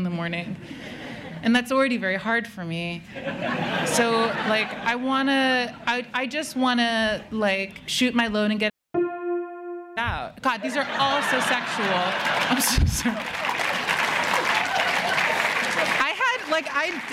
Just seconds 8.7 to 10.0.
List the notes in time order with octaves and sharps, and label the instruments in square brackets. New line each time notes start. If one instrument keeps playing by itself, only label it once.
[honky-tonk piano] F4